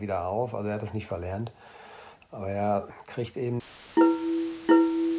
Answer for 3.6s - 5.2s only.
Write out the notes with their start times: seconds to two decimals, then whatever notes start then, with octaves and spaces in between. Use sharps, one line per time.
3.97 E4 B4
4.69 E4 B4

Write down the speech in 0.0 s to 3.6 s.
wieder auf. Also er hat das nicht verlernt. Aber er kriegt eben